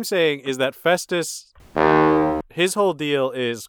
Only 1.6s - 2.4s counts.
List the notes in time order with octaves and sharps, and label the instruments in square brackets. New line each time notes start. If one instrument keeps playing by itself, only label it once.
[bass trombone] D#2